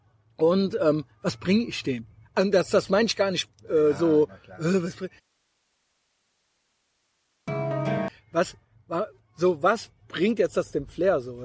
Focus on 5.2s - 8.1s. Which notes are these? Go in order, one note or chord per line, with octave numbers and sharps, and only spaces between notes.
G#2 C#3 E4
D#4
G3 A3 A#3